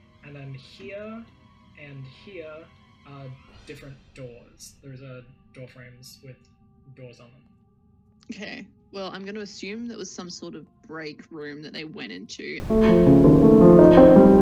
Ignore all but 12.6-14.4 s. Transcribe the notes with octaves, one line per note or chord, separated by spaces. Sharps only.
A3
F3
C#3
D#2
A3
F3
D#4
C4
G3